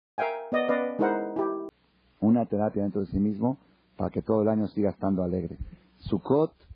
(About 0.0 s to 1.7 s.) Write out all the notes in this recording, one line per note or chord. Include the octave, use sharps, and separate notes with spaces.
A#4 E5 F5 G5 G#5
B3 D5 D#5
B3 C#4 B4 D5 D#5 F5
G#3 D#4 E4 A#4 C5 F#5
E4 G4